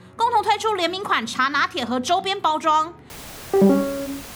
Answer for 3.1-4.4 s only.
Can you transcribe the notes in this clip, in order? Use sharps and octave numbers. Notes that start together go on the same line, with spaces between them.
G4
G3
C#4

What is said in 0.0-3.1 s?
共同推出联名款茶拿铁和周边包装，